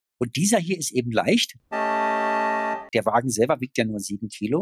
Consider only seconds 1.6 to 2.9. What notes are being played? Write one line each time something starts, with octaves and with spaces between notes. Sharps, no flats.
A3 C#4 G4 D#5 A5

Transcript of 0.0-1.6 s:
Und dieser hier ist eben leicht.